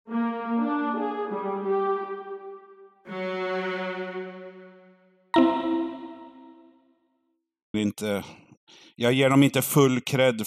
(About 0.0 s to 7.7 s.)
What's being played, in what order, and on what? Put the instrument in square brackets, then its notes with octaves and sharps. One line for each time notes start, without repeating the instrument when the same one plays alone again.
[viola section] A#3
D4
G#4
G3
G4
F#3
[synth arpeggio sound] C4 E4 A#5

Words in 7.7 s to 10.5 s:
inte jag ger dem inte full cred